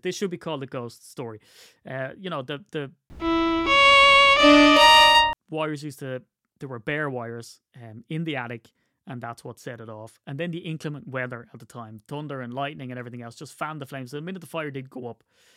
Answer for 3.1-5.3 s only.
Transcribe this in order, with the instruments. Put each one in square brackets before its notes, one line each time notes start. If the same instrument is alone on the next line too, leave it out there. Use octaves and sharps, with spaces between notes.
[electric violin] E4
C#5
[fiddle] D4 [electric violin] D5 D#5
[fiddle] A#5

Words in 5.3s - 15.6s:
wires used to there were bare wires um in the attic, and that's what set it off. And then the inclement weather at the time, thunder and lightning and everything else, just fanned the flames. The minute the fire did go up,